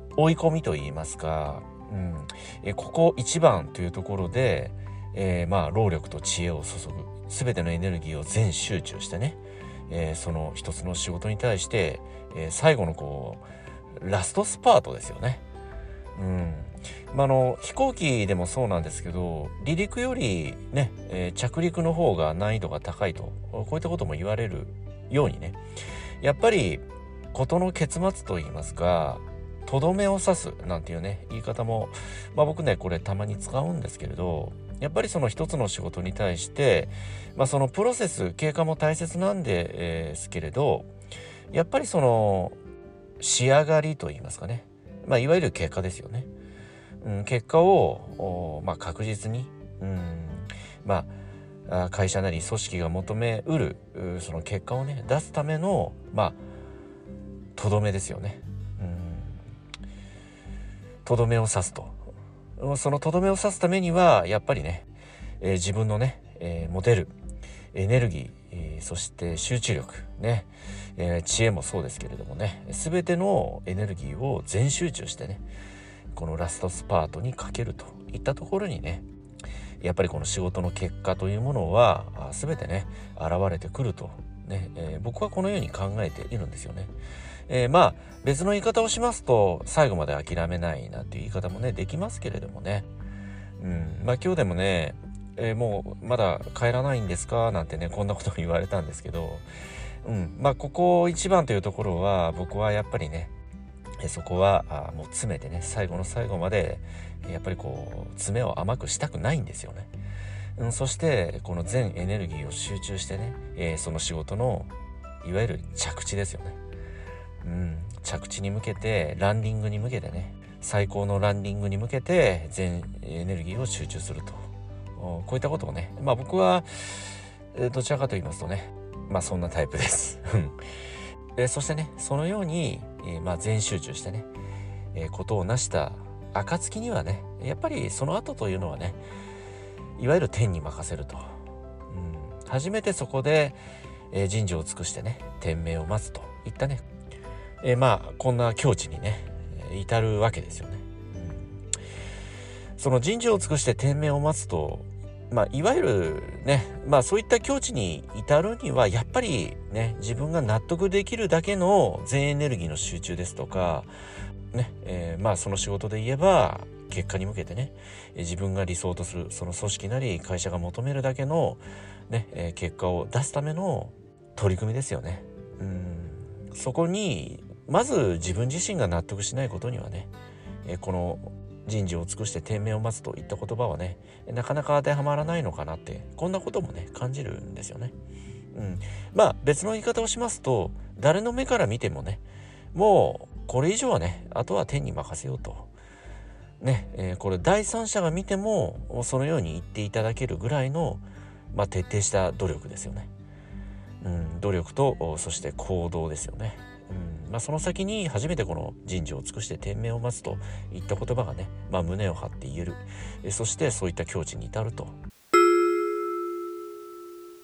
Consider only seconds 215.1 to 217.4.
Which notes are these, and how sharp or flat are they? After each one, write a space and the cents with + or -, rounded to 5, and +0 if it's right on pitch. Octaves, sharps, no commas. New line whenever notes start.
F4 +0 G#4 +0 E6 +0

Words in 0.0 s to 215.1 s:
追い込みと言いますか、うん、えここ一番というところで、えー、まあ労力と知恵を注ぐ。全てのエネルギーを全集中してね、えー、その一つの仕事に対して、えー、最後のこうラストスパートですよね。うん、まあの飛行機でもそうなんですけど離陸よりね、え、着陸の方が難易度が高いとこういったことも言われるようにね。やっぱり事の結末と言いますかとどめを刺すなんていうね言い方もまあ僕ねこれたまに使うんですけれどやっぱりその一つの仕事に対して、まあ、そのプロセス経過も大切なんですけれどやっぱりその仕上がりと言いますかね、まあ、いわゆる結果ですよね。うん、結果を、まあ、確実に、うん、まあ会社なり組織が求めうるその結果をね出すためのまあとどめですよね。とどめを刺すとそのとどめを刺すためにはやっぱりね、えー、自分のね、えー、持てるエネルギー、えー、そして集中力ね、え知恵もそうですけれどもね全てのエネルギーを全集中してねこのラストスパートにかけるといったところにねやっぱりこの仕事の結果というものは全てね現れてくるとね、えー、僕はこのように考えているんですよね。えー、まあ別の言い方をしますと最後まで諦めないなんていう言い方もねできますけれどもね。うん、まあ今日でもね、えー、もうまだ帰らないんですか？なんてねこんなことも言われたんですけど、うん、まあここ一番というところは僕はやっぱりねそこはもう詰めてね最後の最後までやっぱりこう詰めを甘くしたくないんですよね。うん、そしてこの全エネルギーを集中してね、えー、その仕事のいわゆる着地ですよね。うん、着地に向けてランディングに向けてね最高のランディングに向けて全エネルギーを集中するとこういったことをねまあ僕はどちらかと言いますとねまあそんなタイプです。えそしてねそのように、え、まあ、全集中してね、え、ことを成した暁にはねやっぱりその後というのはねいわゆる天に任せると、うん、初めてそこで、えー、人事を尽くしてね天命を待つと。いったね、えー、まあこんな境地にね至るわけですよね。うん、その人事を尽くして天命を待つとまあ、いわゆるね、まあそういった境地に至るには、やっぱりね、自分が納得できるだけの全エネルギーの集中ですとか、ね、えー、まあその仕事で言えば、結果に向けてね、自分が理想とする、その組織なり会社が求めるだけの、ね、え、結果を出すための取り組みですよね。うん。そこに、まず自分自身が納得しないことにはね、え、この人事を尽くして天命を待つといった言葉はねなかなか当てはまらないのかなってこんなこともね感じるんですよね。うん、まあ別の言い方をしますと誰の目から見てもねもうこれ以上はねあとは天に任せようと。ね、えー、これ第三者が見てもそのように言っていただけるぐらいの、まあ、徹底した努力ですよね。うん、努力とそして行動ですよね。うんまあ、その先に初めてこの人事を尽くして天命を待つといった言葉がね、まあ、胸を張って言えるえそしてそういった境地に至ると、